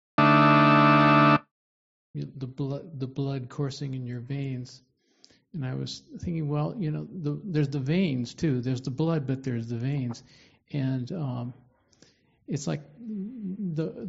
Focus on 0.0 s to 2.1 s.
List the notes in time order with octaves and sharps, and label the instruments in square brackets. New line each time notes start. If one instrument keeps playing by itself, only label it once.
[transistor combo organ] D3 A3 D4 D#4 E5